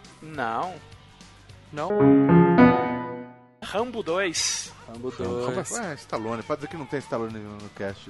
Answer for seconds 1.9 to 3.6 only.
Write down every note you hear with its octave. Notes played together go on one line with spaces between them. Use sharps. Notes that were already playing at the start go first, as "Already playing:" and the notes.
Already playing: G#3
C#3
F3
B2 B3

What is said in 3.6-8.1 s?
Rambo 2. Rambo Como 2. é? Stallone. Pode dizer que não tem Stallone no cast.